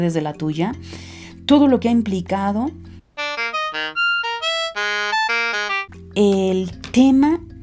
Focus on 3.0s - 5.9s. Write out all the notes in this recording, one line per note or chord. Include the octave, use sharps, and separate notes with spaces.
D4
A#3
D#5
D#3
F6
A#4
E5
G#3
A5
A#3
G#3
G4